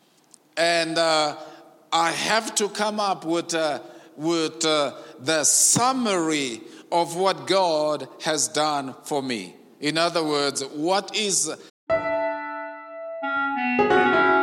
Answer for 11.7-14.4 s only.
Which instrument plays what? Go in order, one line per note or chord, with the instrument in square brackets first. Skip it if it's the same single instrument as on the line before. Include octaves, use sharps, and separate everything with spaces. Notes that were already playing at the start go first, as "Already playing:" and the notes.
[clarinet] D4 [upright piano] E5
[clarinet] C#4
B3
[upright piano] G#4
[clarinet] C#4 [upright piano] F#4
[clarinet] B3
C#4
[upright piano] E4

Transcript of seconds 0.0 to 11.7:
And uh, I have to come up with, uh, with uh, the summary of what God has done for me. In other words, what is,